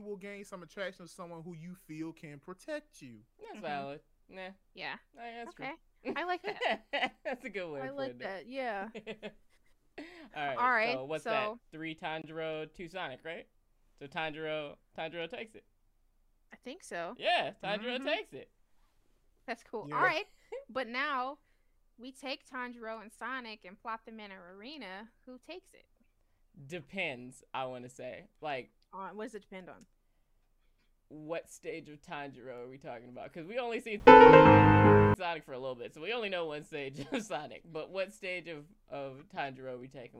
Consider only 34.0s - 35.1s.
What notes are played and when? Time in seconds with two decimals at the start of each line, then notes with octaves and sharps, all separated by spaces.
34.07 C4 A4 B4
34.21 A#4
34.26 D#3
34.33 A#4 C5
34.45 G#2
34.65 G#2
34.84 G#3